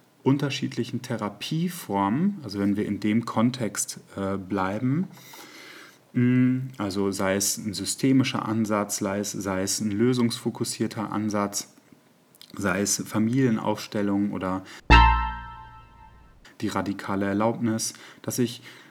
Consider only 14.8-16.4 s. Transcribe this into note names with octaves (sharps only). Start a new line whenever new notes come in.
A#1 A5 A#5 C6 E6 G6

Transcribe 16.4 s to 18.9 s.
die radikale Erlaubnis, dass ich